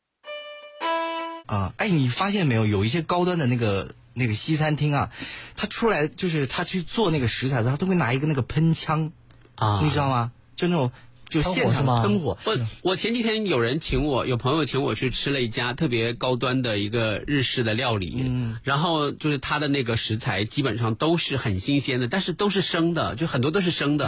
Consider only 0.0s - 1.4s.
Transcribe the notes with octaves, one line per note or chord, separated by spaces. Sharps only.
D5
E4